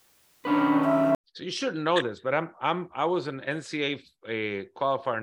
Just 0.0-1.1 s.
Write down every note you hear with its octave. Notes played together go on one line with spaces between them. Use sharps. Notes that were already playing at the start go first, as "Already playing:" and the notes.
D#3 C#4 D4 B4
E5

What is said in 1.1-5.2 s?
So you shouldn't know this, but I'm I'm I was an NCAA a qualifier in